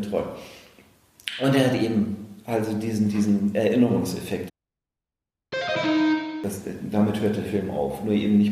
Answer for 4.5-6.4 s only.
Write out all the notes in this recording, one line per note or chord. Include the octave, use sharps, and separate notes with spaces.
C5
F5
D#5
E4
D#4